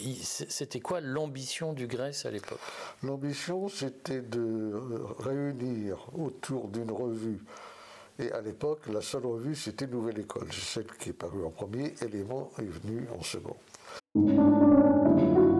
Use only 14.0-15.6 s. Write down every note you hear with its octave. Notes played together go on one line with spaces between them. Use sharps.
G#2 E3 A3 D#4
C#4
D4
D4
D4
C#4
D4
F#2 D3 G3 A#3 E4
F4
F#4